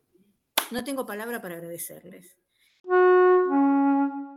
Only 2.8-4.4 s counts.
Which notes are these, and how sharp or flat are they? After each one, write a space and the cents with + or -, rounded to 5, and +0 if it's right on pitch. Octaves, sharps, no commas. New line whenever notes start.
F#4 -25
C#4 +5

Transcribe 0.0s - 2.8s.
no tengo palabra para agradecerles.